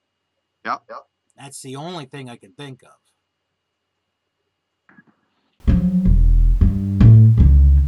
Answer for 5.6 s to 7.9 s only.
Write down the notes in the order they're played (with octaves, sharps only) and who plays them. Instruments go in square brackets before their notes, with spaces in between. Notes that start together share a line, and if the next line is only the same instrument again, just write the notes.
[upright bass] F3 F#3
E1
G2
A2
C#2 D3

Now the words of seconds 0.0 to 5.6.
Yep. Yep. That's the only thing I can think of.